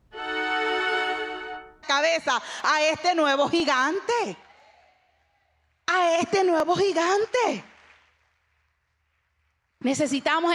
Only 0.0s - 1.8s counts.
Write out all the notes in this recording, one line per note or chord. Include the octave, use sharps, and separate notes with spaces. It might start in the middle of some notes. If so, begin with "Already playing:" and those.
D#4 F#4 A4 F#5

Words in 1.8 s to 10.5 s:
cabeza a este nuevo gigante. A este nuevo gigante. Necesitamos